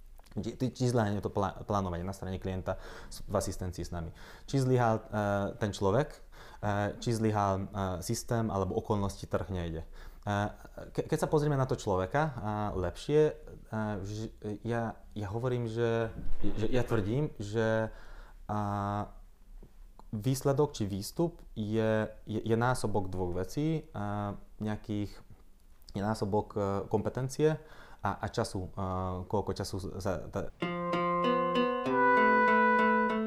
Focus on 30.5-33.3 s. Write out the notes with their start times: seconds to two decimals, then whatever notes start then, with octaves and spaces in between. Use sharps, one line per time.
30.62 F3 C5
30.93 F3
31.24 B3
31.55 B3
31.86 C3 B4
32.17 A3
32.48 A3
32.79 A3
33.10 A3